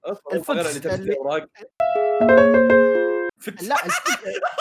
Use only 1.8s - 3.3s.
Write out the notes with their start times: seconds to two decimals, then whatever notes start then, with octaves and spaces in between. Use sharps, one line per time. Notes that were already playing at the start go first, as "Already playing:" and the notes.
Already playing: E5 F5
1.95 G#4
2.20 A#3 E5
2.29 C5
2.37 C#5
2.45 A#3
2.54 C5
2.70 G#4 C5
2.95 F4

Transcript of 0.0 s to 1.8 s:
اللي تمسك اوراق